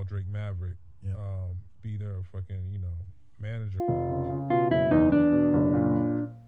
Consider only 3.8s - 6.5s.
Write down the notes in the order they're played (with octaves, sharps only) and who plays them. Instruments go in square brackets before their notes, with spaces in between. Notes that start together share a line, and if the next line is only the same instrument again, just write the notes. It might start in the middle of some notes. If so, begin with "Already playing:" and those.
Already playing: [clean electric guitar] F4
[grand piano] F1
C#3
C#3
[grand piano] B2 [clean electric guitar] F4
[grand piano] F#1 [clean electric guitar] E4
[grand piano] E2 [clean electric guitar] D#4
[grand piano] E2 [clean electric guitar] D4
[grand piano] B2
F#1
A#2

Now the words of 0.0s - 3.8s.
Drake Maverick, Yep. um, be their fucking you know manager